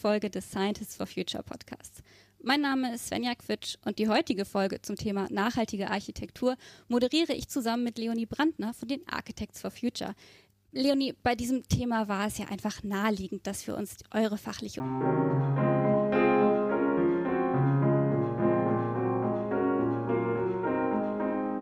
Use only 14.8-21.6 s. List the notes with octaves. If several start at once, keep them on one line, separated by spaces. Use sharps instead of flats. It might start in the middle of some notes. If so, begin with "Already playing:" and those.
Already playing: C3
D#3 F#3 C#4
C#3
F3 G#3 C4
G#3
C4 F4 G#4
G#3
C#4 F4 A#4
F3
C4 F#4
C#3
F3 G#3
A#2
F3 G#3 C4
A#2
F#3 C4 F#4
G#3
C#4 F#4 A#4
A#2
F#3 A#3 F4
F#3
C4 D#4 A#4
G#3
C4 D#4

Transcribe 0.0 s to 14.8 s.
Folge des Scientists for Future Podcasts. Mein Name ist Svenja Quitsch und die heutige Folge zum Thema nachhaltige Architektur moderiere ich zusammen mit Leonie Brandner von den Architects for Future. Leonie, bei diesem Thema war es ja einfach naheliegend, dass wir uns eure fachliche